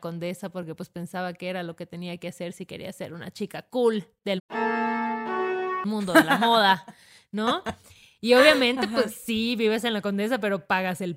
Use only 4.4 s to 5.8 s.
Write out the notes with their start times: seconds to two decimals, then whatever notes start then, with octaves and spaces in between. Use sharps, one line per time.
4.50 A#3 A4
5.25 F#4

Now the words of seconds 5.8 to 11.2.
mundo de la moda, ¿no? Y obviamente pues sí, vives en la Condesa, pero pagas el